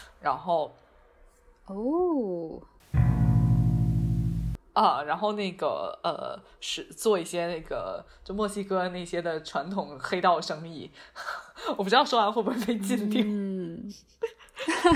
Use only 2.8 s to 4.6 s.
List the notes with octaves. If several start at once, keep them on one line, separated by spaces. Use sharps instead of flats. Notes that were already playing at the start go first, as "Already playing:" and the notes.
A1 B2 D#3